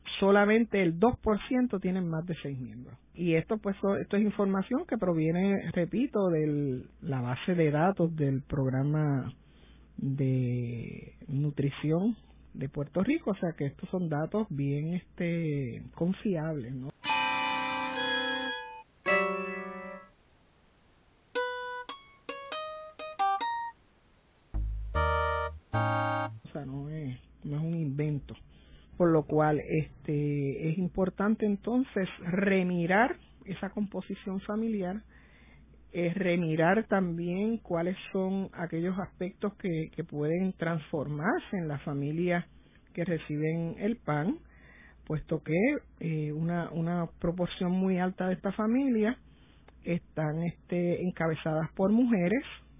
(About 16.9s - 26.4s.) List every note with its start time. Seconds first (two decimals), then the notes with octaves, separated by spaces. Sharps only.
17.05 C4 D4 A5 B5 D6 D#7 F#7
17.94 B4 G#6
19.06 F#3 G3 C#5 D5 E5
21.35 B4
21.89 C#6
22.29 C#5
22.52 D#5
22.99 D#5
23.19 G4
23.41 A#5
24.54 G#1
24.95 D#2 A#4 D5 D#5
25.74 A2 C#4 D#4 G5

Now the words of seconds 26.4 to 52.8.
O sea, no es no es un invento por lo cual este es importante entonces remirar esa composición familiar es remirar también cuáles son aquellos aspectos que, que pueden transformarse en las familias que reciben el PAN, puesto que eh, una, una proporción muy alta de esta familia están este, encabezadas por mujeres,